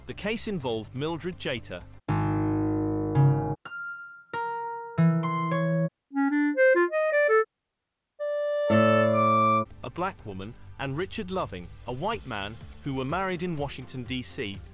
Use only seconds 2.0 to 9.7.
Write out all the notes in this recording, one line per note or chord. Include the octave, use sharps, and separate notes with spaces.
G#1
C#3
F6
A#4
E3
C6
C#5
C#4
D4
C5
F4
D#5
D5
A4
D5
A2 A4
D6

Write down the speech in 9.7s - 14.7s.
a black woman, and Richard Loving, a white man, who were married in Washington, D.C.,